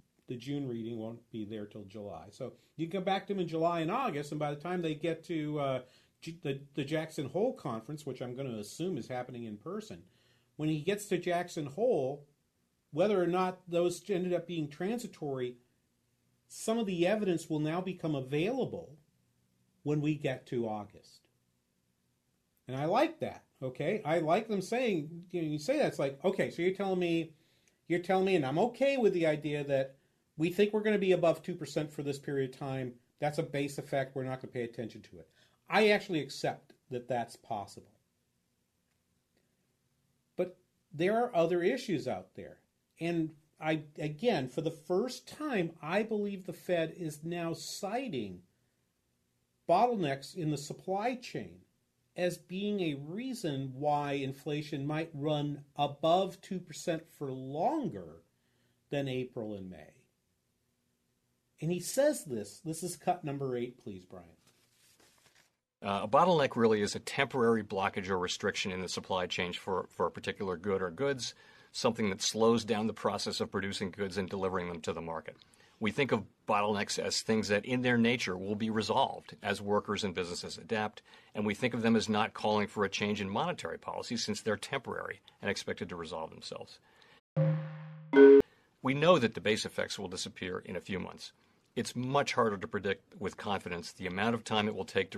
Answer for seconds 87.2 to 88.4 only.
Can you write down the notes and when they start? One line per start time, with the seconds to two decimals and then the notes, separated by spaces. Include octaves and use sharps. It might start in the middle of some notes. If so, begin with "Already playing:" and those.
87.37 D#3
88.13 C#4 G#4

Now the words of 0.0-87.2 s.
the June reading won't be there till July. So you can come back to him in July and August, and by the time they get to uh, the, the Jackson Hole conference, which I'm going to assume is happening in person, when he gets to Jackson Hole, whether or not those ended up being transitory, some of the evidence will now become available when we get to August. And I like that. Okay, I like them saying you, know, you say that it's like okay, so you're telling me, you're telling me, and I'm okay with the idea that we think we're going to be above two percent for this period of time. That's a base effect. We're not going to pay attention to it. I actually accept that that's possible. But there are other issues out there. And I again, for the first time, I believe the Fed is now citing bottlenecks in the supply chain as being a reason why inflation might run above 2% for longer than April and May. And he says this. This is cut number eight, please, Brian. Uh, a bottleneck really is a temporary blockage or restriction in the supply chain for, for a particular good or goods, something that slows down the process of producing goods and delivering them to the market. We think of bottlenecks as things that, in their nature, will be resolved as workers and businesses adapt, and we think of them as not calling for a change in monetary policy since they're temporary and expected to resolve themselves.